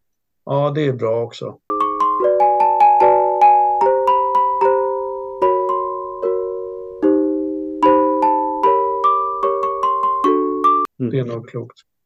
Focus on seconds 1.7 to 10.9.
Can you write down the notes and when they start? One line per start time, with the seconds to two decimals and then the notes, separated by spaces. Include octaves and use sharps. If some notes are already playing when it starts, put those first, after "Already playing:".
Already playing: D#4 G#4 C5 D6
1.81 C#6
2.00 C6
2.20 F#4 B4 D5
2.40 G#5
2.60 A5
2.80 G#5
3.00 F#4 B4 D5 A5
3.42 G#5
3.81 G4 C5 A#5
4.07 B5
4.35 B5
4.61 G4 C5 A#5
5.42 F#4 A#4 C#5 B5
5.69 C6
6.22 F#4 A#4 C#5
7.03 D#4 G4 C5
7.82 D#4 G4 C5 B5
8.22 A5
8.63 G4 A#4 C#5 B5
9.04 D6
9.43 G4 A#4 C#5 C#6
9.63 C#6
9.83 C6
10.03 C6
10.24 D4 F#4 A4 C#6
10.64 D6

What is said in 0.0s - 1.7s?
Ja, det är bra också.